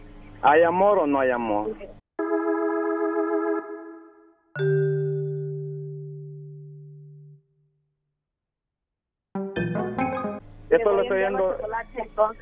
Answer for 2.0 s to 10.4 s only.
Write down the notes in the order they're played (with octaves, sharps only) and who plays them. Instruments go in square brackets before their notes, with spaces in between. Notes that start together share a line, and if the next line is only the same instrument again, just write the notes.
[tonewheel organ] E4 G#4
[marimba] D3 G4
[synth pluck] G3
B1 A#2 E3 G6 A6 D#7
G#3 A3 B3 F#4
A1 F#2 C4 G#5 C#7 D#7
C5 G#5 D#6
G#3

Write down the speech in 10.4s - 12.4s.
Esto lo estoy viendo...